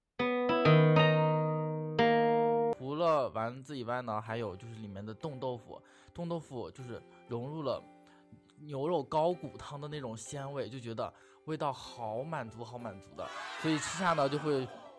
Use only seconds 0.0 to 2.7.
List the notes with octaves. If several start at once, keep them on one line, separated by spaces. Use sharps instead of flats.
B3
E4
D#3
D#4 A#5
A#3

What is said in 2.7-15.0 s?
除了丸子以外呢，还有就是里面的冻豆腐。冻豆腐就是融入了牛肉高骨汤的那种鲜味，就觉得味道好满足，好满足的。所以吃下呢就会